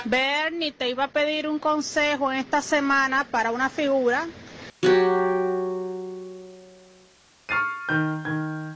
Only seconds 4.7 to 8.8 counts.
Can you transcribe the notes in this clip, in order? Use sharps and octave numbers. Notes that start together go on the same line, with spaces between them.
F#3 F#4 G4
C#6 F6 A6 C7 D#7
D#3 G6
D#3 G#6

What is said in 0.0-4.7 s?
Bernie, te iba a pedir un consejo en esta semana para una figura,